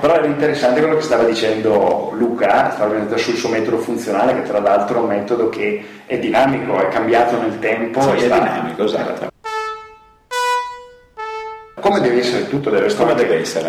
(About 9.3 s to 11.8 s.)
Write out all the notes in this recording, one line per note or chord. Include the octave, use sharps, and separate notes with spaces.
A4
B4
A4